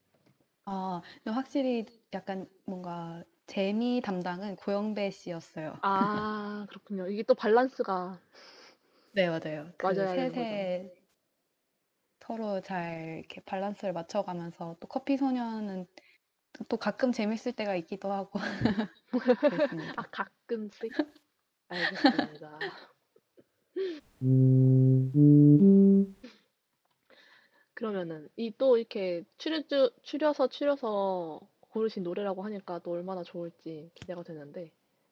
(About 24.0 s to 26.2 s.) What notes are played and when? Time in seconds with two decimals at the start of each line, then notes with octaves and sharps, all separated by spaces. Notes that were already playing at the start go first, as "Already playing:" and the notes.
24.23 C3
25.15 D3
25.60 G3